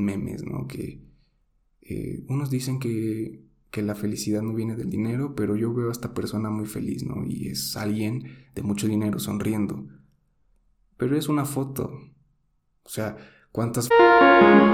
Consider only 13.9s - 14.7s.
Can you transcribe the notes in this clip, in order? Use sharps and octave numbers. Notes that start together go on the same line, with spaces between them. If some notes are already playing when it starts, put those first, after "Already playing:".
Already playing: A#4
F4
C#4
G#3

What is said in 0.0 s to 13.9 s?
memes, ¿no? Que eh, unos dicen que, que la felicidad no viene del dinero, pero yo veo a esta persona muy feliz, ¿no? Y es alguien de mucho dinero sonriendo. Pero es una foto. O sea, ¿cuántas